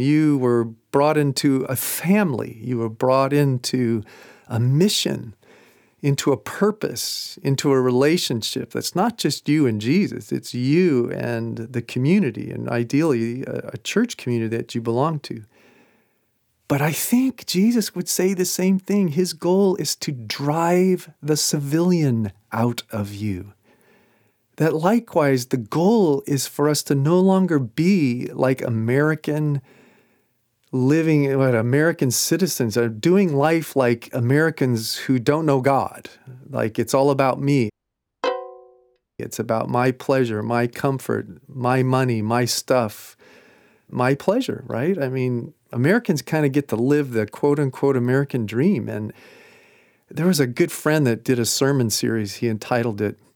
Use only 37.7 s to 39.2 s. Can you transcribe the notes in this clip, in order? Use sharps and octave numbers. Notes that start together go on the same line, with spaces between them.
F#4 B4 C5